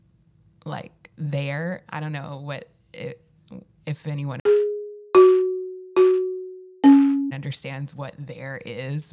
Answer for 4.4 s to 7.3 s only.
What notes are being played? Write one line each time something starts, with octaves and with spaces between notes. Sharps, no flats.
G#4
F#4
F#4
C#4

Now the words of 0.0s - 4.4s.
like there. I don't know what it, if anyone